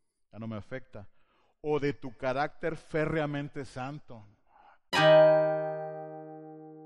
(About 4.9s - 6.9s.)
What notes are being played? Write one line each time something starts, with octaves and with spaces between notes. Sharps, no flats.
D#3 G4 G#5 A#5 B5